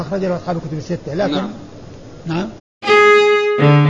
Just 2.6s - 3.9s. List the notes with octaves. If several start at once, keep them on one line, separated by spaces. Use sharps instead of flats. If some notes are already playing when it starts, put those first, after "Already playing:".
G#4
D3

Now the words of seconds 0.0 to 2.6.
أخرج له أصحاب الكتب الستة لكن نعم. نعم؟